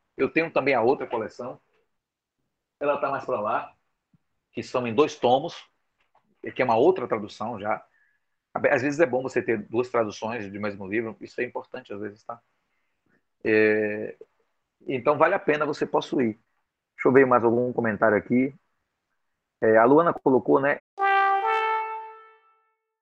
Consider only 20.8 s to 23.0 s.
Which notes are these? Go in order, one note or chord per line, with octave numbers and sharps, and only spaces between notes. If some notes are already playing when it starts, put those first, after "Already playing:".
G4
A4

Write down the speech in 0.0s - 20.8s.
Eu tenho também a outra coleção. Ela está mais para lá que são em dois tomos, que é uma outra tradução já. Às vezes é bom você ter duas traduções de mesmo livro, isso é importante às vezes, tá? É, então vale a pena você possuir. Deixa eu ver mais algum comentário aqui. É, a Luana colocou, né?